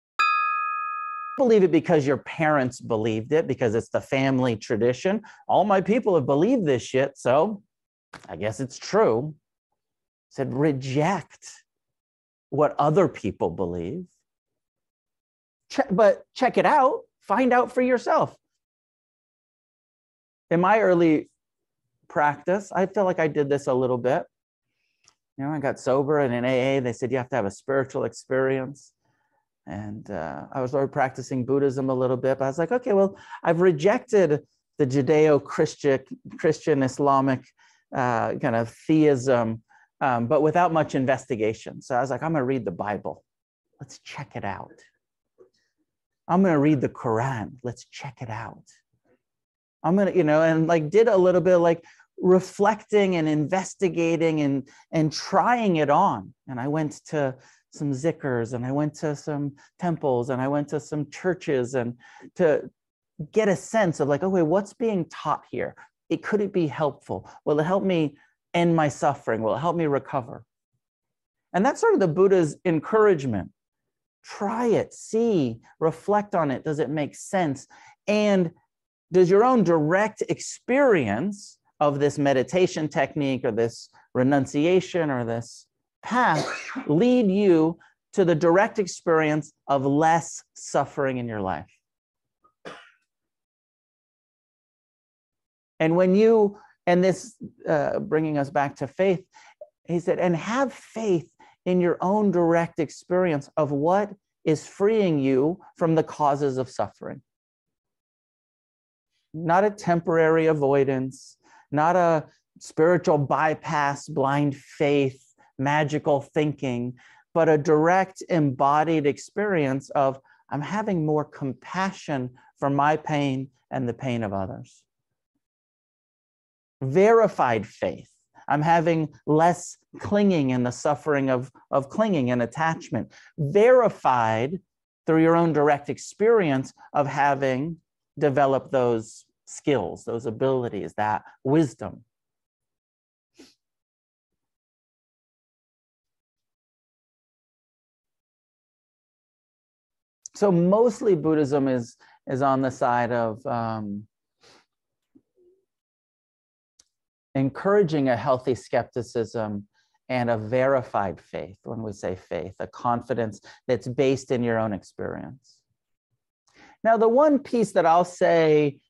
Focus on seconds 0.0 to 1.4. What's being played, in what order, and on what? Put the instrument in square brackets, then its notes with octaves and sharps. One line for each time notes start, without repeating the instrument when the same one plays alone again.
[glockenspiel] D#6 E6 G#6 D#7